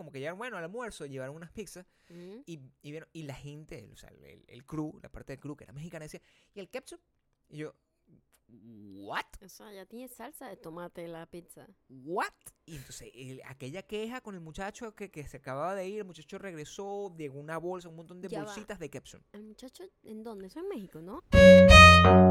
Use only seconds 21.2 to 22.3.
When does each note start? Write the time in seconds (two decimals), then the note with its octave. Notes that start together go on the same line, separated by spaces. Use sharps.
21.33 F#2 C#5
21.69 F2 D#5
22.04 F#2